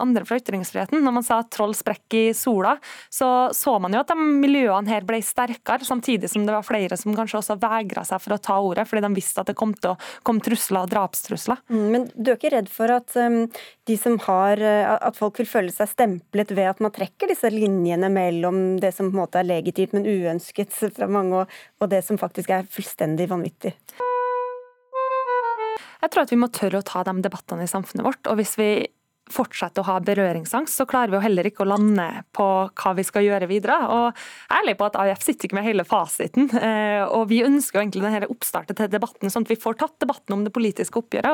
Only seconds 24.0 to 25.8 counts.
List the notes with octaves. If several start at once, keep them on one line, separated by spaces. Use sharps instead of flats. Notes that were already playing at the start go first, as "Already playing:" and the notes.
Already playing: B4
C5
C5
B4
A#4
A4